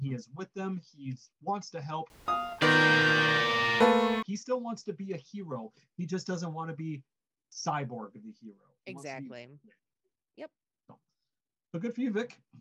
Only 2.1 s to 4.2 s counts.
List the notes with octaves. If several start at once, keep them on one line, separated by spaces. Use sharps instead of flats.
F5 D#6
D#3 B3 A#4 D5 G6
A3 A#3 B4 A5 C#6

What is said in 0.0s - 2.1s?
He is with them. He wants to help.